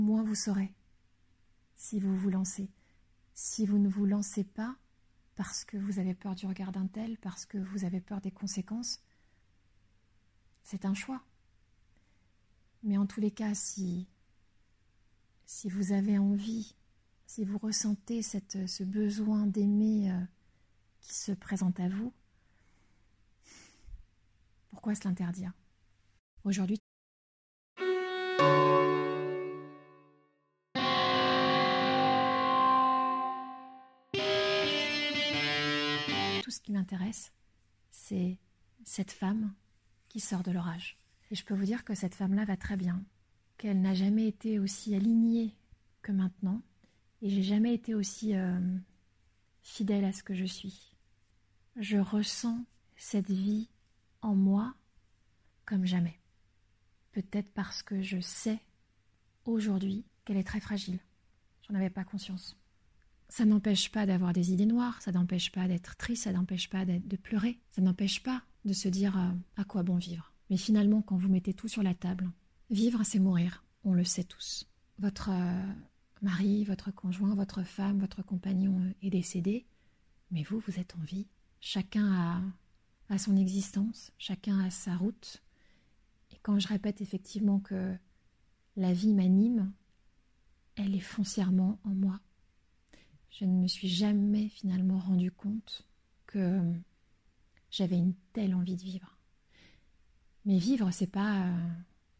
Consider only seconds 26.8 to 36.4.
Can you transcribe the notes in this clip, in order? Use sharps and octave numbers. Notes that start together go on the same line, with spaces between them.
F#4
D3 C#5
C4 F#4
G4 D#5
D4
D4
D3
D4 G4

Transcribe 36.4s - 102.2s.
tout ce qui m'intéresse, c'est cette femme qui sort de l'orage. Et je peux vous dire que cette femme-là va très bien, qu'elle n'a jamais été aussi alignée que maintenant, et j'ai jamais été aussi euh, fidèle à ce que je suis. Je ressens cette vie en moi comme jamais. Peut-être parce que je sais aujourd'hui qu'elle est très fragile. J'en avais pas conscience. Ça n'empêche pas d'avoir des idées noires, ça n'empêche pas d'être triste, ça n'empêche pas de pleurer, ça n'empêche pas de se dire euh, à quoi bon vivre. Mais finalement, quand vous mettez tout sur la table, vivre, c'est mourir. On le sait tous. Votre euh, mari, votre conjoint, votre femme, votre compagnon euh, est décédé, mais vous, vous êtes en vie. Chacun a, a son existence, chacun a sa route. Et quand je répète effectivement que la vie m'anime, elle est foncièrement en moi. Je ne me suis jamais finalement rendu compte que j'avais une telle envie de vivre. Mais vivre, c'est pas euh,